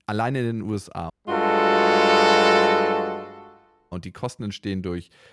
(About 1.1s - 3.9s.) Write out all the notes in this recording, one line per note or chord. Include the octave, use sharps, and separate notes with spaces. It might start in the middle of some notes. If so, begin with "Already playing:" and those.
G2 F#3 G#3 F4 F#4 A4